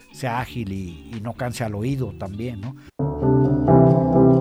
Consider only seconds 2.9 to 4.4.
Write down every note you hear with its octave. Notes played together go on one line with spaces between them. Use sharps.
D2
C3 G3 D4
D2
C3 E3 G3 C4
D2
C3 E3 G3 C4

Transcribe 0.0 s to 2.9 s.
sea ágil y, y no canse al oído también, ¿no?